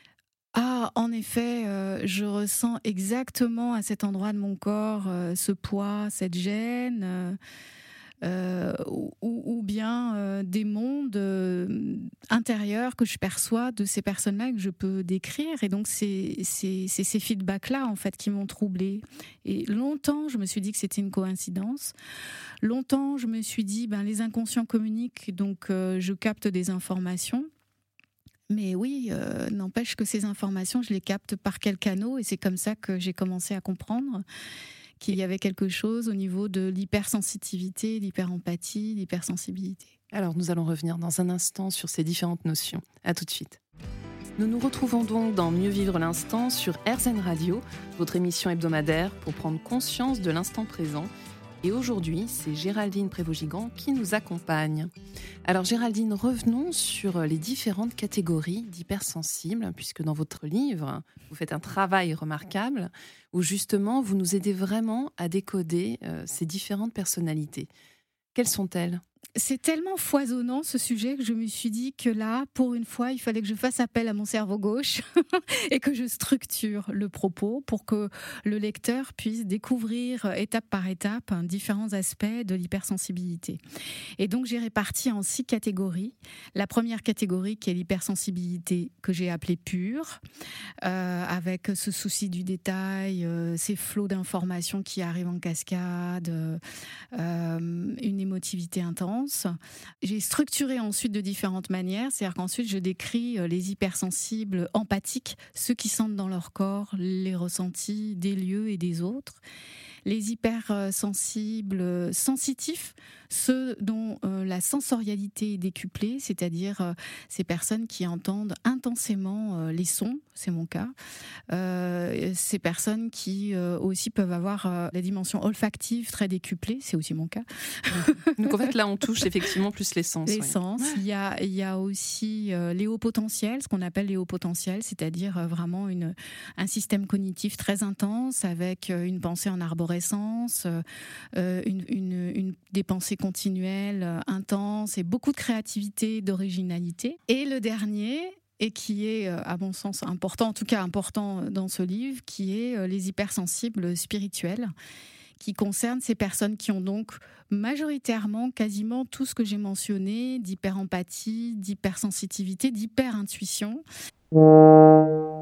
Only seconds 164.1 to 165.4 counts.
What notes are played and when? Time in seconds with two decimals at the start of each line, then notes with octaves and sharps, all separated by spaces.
164.35 D#3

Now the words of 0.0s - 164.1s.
Ah, en effet, euh, je ressens exactement à cet endroit de mon corps euh, ce poids, cette gêne. Euh, ou, bien euh, des mondes euh, intérieurs que je perçois de ces personnes-là que je peux décrire. Et donc, c'est ces feedbacks-là, en fait, qui m'ont troublée. Et longtemps, je me suis dit que c'était une coïncidence. Longtemps, je me suis dit, ben, les inconscients communiquent, donc je capte des informations. Mais oui, n'empêche que ces informations, je les capte par quel canot, et c'est comme ça que j'ai commencé à comprendre qu'il y avait quelque chose au niveau de l'hypersensitivité, l'hyperempathie, l'hypersensibilité. Alors nous allons revenir dans un instant sur ces différentes notions. À tout de suite. Nous nous retrouvons donc dans Mieux vivre l'instant sur RZN Radio, votre émission hebdomadaire pour prendre conscience de l'instant présent et aujourd'hui, c'est Géraldine Prévogigan qui nous accompagne. Alors Géraldine, revenons sur les différentes catégories d'hypersensibles, puisque dans votre livre, vous faites un travail remarquable où justement vous nous aidez vraiment à décoder euh, ces différentes personnalités. Quelles sont-elles? C'est tellement foisonnant ce sujet que je me suis dit que là, pour une fois, il fallait que je fasse appel à mon cerveau gauche et que je structure le propos pour que le lecteur puisse découvrir étape par étape différents aspects de l'hypersensibilité. Et donc j'ai réparti en six catégories. La première catégorie qui est l'hypersensibilité que j'ai appelée pure, euh, avec ce souci du détail, euh, ces flots d'informations qui arrivent en cascade, euh, une émotivité intense j'ai structuré ensuite de différentes manières, c'est-à-dire qu'ensuite je décris euh, les hypersensibles empathiques, ceux qui sentent dans leur corps les ressentis des lieux et des autres les hypersensibles sensitifs, ceux dont euh, la sensorialité est décuplée, c'est-à-dire euh, ces personnes qui entendent intensément euh, les sons, c'est mon cas, ces personnes qui aussi peuvent avoir la dimension olfactive très décuplée, c'est aussi mon cas. Donc en fait là on touche effectivement plus les sens. Les sens. Il y a, aussi les hauts potentiels, ce qu'on appelle les hauts potentiels, c'est-à-dire vraiment une, un système cognitif très intense avec une pensée en arborescence euh, euh, une, des pensées continuelles, euh, intenses et beaucoup de créativité, d'originalité. Et le dernier, et qui est, à mon sens, important, en tout cas important dans ce livre, qui est les hypersensibles spirituels, qui concerne ces personnes qui ont donc majoritairement quasiment tout ce que j'ai mentionné, d'hyperempathie, d'hypersensitivité, d'hyperintuition,